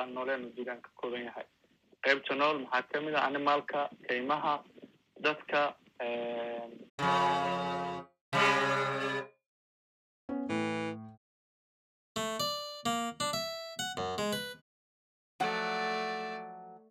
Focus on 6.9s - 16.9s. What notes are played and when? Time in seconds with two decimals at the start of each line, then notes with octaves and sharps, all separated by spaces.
6.99 F2 C#3
8.33 C3 G3 G#3
10.29 B3 C#4
10.49 A2 E3
12.16 A3
12.40 D5
12.86 A#3
13.20 D4
13.33 E5
13.79 F#5
13.97 F#2
14.18 G#3
14.33 B4
15.40 F3 F#3 A3 D5 F#5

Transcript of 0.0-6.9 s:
aan nooleen uu deegaan ka kooban yahay qaybta nool maxaa ka mid ah animalka kaymaha dadka